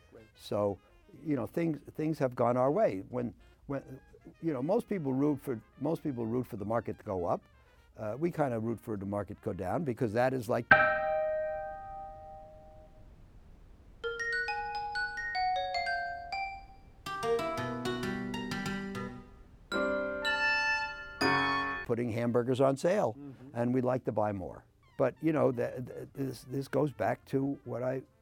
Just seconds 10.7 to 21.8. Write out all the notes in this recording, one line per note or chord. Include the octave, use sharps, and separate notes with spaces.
D#5 G5 E6 G6
A#4
A#6
F#6
G#5
G#5
F#6
A#6
F#5
C#5
F5
G6
G5
G4
A#3
E4
B2
F#4
G3
A#5
G3
G3
B2
G3 C4 D4 F6
A5 F6 F#7
F#2 C#3 F#3 C#6 A6 D#7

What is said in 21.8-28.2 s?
putting hamburgers on sale, and we'd like to buy more. But you know, th- th- this this goes back to what I